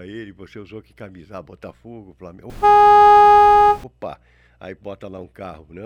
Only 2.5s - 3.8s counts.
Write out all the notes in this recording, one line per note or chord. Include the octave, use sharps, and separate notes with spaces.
G#4